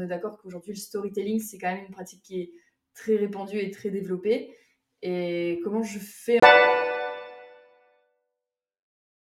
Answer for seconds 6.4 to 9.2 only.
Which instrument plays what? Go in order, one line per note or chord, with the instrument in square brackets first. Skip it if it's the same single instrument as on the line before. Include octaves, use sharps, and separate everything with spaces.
[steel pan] B4 D5 F#5 A5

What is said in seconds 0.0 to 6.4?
est d'accord qu'aujourd'hui, le storytelling, c'est quand même une pratique qui est très répandue et très développée. Et comment je fais